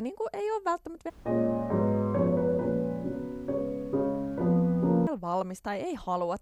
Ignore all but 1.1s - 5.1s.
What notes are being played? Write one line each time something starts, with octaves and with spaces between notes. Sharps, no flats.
A#2 G#3 C#4 D#5
G#2 F#3 B3
F#2 F3 G#3 B3 C#5
C#5
B4
C#5
A#2 F3 G#3 C#4 B4
C#3 F#3 B3
C#3 G#3 B3 C#5
C#3 G#3 C#4
F2 F3 B3 B4
C#3 F3 A#3